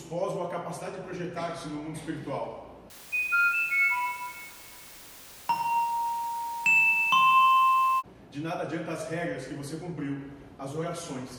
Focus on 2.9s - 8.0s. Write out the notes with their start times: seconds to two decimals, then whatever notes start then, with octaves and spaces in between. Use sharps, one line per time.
3.13 D#7
3.32 F6
3.53 E7
3.71 C#7
3.91 B5
5.49 A#5
6.66 E7
7.12 C6